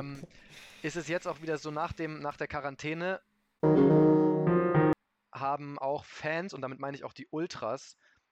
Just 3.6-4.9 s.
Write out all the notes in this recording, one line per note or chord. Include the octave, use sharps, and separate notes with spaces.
D#3 F#3
C#3
D#3
F3
D#3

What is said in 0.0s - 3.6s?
ähm, ist es jetzt auch wieder so nach, dem, nach der Quarantäne,